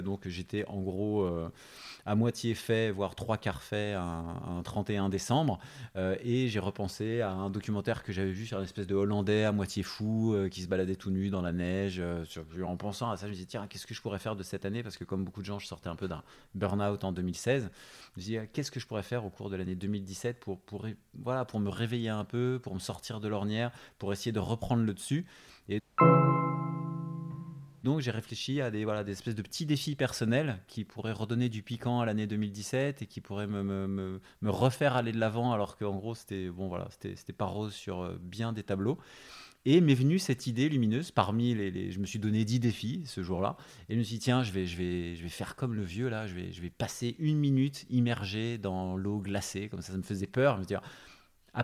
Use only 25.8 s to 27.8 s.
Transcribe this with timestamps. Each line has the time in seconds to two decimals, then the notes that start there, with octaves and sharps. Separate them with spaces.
25.98 C#3 E3 C6 E6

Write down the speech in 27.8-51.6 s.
donc j'ai réfléchi à des, voilà, des espèces de petits défis personnels qui pourraient redonner du piquant à l'année 2017 et qui pourraient me, me, me, refaire aller de l'avant alors qu'en gros c'était bon, voilà, pas rose sur euh, bien des tableaux. Et m'est venue cette idée lumineuse parmi les, Je me suis donné 10 défis ce jour-là. Et je me suis dit, tiens, je vais, je, vais, je vais faire comme le vieux, là. Je vais, je vais passer une minute immergé dans l'eau glacée. Comme ça, ça me faisait peur. Me a